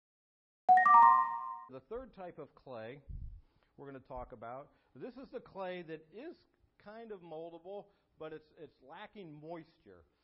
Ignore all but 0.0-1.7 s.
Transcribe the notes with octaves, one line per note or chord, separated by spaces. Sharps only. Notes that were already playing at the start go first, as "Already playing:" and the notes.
F#5
A#6
D6
A#5
C6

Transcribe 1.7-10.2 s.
The third type of clay we're going to talk about. This is the clay that is kind of moldable, but it's it's lacking moisture.